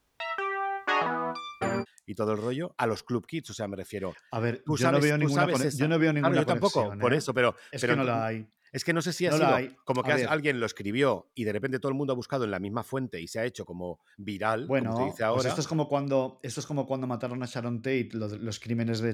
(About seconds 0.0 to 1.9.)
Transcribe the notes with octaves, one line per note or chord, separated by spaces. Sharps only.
E5 A#5
G4
D4 F#4 G#4 D#5 G#5 A#5
E3 B3
D6
F#2 A#2 G3 D7